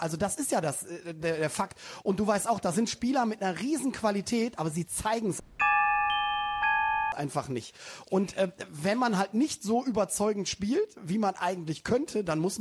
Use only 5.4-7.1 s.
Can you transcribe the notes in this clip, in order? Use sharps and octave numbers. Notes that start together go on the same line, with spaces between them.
G#5 D6 G#6 A6 D#7 E7
G7
A5 G#6 D#7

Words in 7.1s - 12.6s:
einfach nicht. Und äh, wenn man halt nicht so überzeugend spielt, wie man eigentlich könnte, dann muss